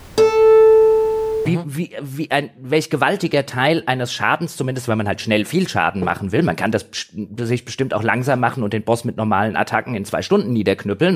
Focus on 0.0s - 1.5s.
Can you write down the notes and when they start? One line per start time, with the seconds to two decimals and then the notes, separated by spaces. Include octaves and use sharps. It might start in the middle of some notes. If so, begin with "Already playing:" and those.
0.18 A4